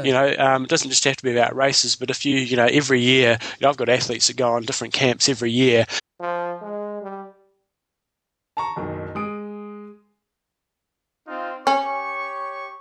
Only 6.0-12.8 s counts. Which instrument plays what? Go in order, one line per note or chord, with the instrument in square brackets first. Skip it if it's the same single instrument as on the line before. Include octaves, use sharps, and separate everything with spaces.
[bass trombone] F3
G#3
G3
[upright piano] A5 A#5 C#6
F#1 B1 D#3
G#3 D#6 D7
[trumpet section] C4 D#4 F4
[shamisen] C#4 [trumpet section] G4 C#5 C#6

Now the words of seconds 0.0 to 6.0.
you know, um, it doesn't just have to be about races, but if you you know every year, you know, I've got athletes that go on different camps every year,